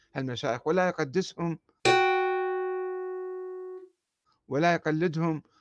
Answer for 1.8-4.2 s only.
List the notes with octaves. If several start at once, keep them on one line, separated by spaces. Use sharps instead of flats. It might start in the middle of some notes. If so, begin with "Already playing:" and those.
F#4 G5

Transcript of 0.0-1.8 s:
هالمشايخ ولا يقدسهم